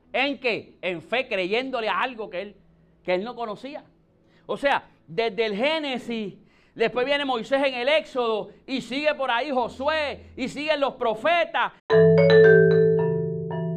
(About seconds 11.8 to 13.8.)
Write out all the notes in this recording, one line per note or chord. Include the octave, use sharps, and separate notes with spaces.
G2 E3 A4
C#5
A4
A2 E3 G4
A4
F#2 C#3 E3
F#2 E3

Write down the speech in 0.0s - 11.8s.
¿En qué? En fe, creyéndole a algo que él, que él no conocía. O sea, desde el Génesis, después viene Moisés en el Éxodo y sigue por ahí Josué y siguen los profetas